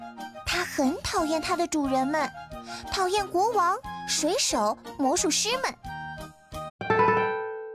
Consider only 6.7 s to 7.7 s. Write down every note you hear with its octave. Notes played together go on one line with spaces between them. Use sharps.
G5
A4
B4
A4
G5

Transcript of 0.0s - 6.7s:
它很讨厌它的主人们，讨厌国王、水手、魔术师们。